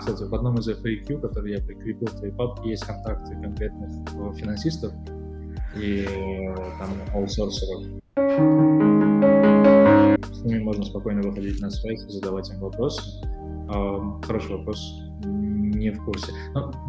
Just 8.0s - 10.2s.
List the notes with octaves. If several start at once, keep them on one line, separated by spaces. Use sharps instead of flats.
C#4
D#3
D#3
G#3
G#3
C#4
G#3
C#4
G#2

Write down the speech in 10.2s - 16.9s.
С ними можно спокойно выходить на связь задавать им вопросы. А, хороший вопрос. Не в курсе. Но